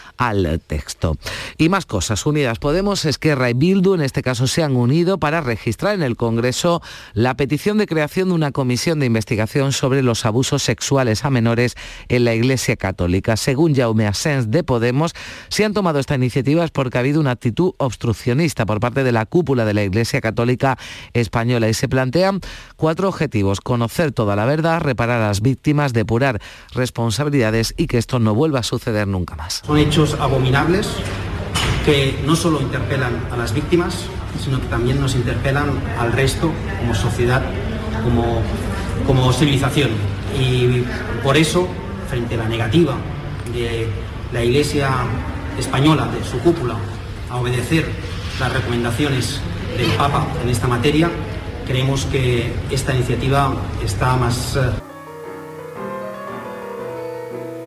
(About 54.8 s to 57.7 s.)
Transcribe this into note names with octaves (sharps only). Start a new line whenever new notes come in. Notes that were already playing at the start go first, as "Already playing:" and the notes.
Already playing: F#2 D#3 F#3 D5
C#5
A#4
F#2 D#3 F#3 A4
A#4
B4
C2 A#2 G3 C5
C5
D#5
C#5
C2 A#2 G3 D5
B4
A#4
B2 F#3 B3 E4 B4
A#4
A4
A#4
B2 F#3 B3 E4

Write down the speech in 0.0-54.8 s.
al texto. Y más cosas. Unidas Podemos, Esquerra y Bildu en este caso se han unido para registrar en el Congreso la petición de creación de una comisión de investigación sobre los abusos sexuales a menores en la Iglesia Católica. Según Jaume Asens de Podemos, si han tomado esta iniciativa porque ha habido una actitud obstruccionista por parte de la cúpula de la Iglesia Católica Española y se plantean cuatro objetivos. Conocer toda la verdad, reparar a las víctimas, depurar responsabilidades y que esto no vuelva a suceder nunca más. Abominables que no solo interpelan a las víctimas, sino que también nos interpelan al resto como sociedad, como, como civilización. Y por eso, frente a la negativa de la Iglesia española, de su cúpula, a obedecer las recomendaciones del Papa en esta materia, creemos que esta iniciativa está más eh,